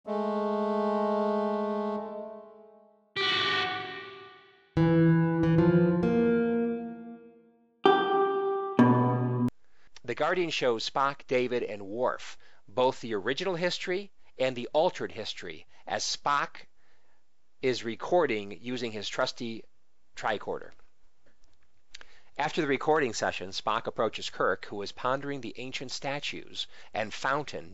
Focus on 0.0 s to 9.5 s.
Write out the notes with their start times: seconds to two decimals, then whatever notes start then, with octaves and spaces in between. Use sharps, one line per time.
0.06 G#3 A3
3.17 F#4 G4
4.77 E3
5.43 E3
5.58 F3
6.03 A#3
7.86 G4
8.79 B2